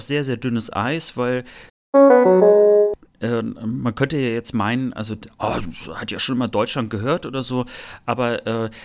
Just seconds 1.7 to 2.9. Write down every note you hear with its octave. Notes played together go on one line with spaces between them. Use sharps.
C#4
B3
F#3
G#3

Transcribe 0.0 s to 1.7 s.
sehr, sehr dünnes Eis, weil